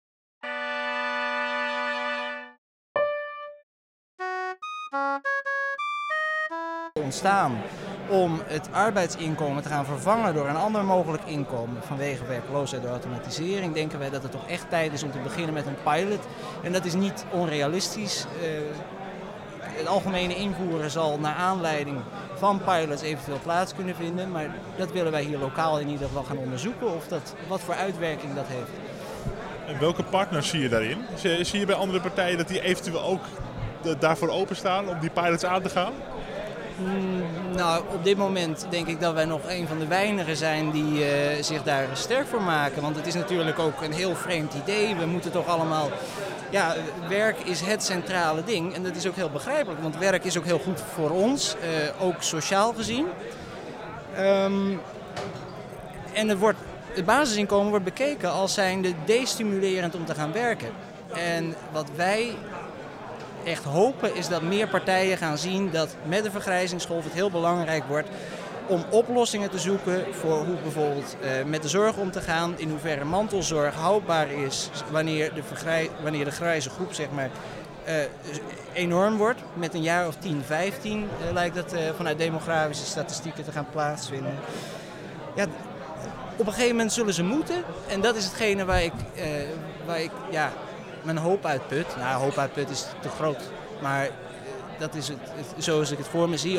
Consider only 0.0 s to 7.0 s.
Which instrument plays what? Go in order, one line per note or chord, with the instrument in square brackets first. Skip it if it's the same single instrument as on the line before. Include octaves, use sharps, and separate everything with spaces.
[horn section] B3 D5 A5
[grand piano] D5
[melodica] F#4
D#6
C#4
C#5
C#5
D6
D#5
E4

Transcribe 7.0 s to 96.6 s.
ontstaan om het arbeidsinkomen te gaan vervangen door een ander mogelijk inkomen vanwege werkloosheid door automatisering, denken wij dat het toch echt tijd is om te beginnen met een pilot. En dat is niet onrealistisch. Uh, het algemene invoeren zal naar aanleiding van pilots eventueel plaats kunnen vinden, maar dat willen wij hier lokaal in ieder geval gaan onderzoeken of dat, wat voor uitwerking dat heeft. En welke partners zie je daarin? Zie je bij andere partijen dat die eventueel ook daarvoor openstaan om die pilots aan te gaan? Nou, op dit moment denk ik dat wij nog een van de weinigen zijn die uh, zich daar sterk voor maken. Want het is natuurlijk ook een heel vreemd idee. We moeten toch allemaal. Ja, werk is het centrale ding. En dat is ook heel begrijpelijk, want werk is ook heel goed voor ons, uh, ook sociaal gezien. Um, en het, wordt, het basisinkomen wordt bekeken als zijnde destimulerend om te gaan werken. En wat wij echt hopen is dat meer partijen gaan zien dat met de vergrijzingsgolf het heel belangrijk wordt om oplossingen te zoeken voor hoe bijvoorbeeld uh, met de zorg om te gaan, in hoeverre mantelzorg houdbaar is wanneer de, vergrij, wanneer de grijze groep zeg maar, uh, enorm wordt. Met een jaar of 10, 15 uh, lijkt dat vanuit demografische statistieken te gaan plaatsvinden. Ja, op een gegeven moment zullen ze moeten en dat is hetgene waar ik, waar ik ja, mijn hoop uitput. Nou, hoop uitput is te groot. Maar eh, dat is het, zoals ik het voor me zie.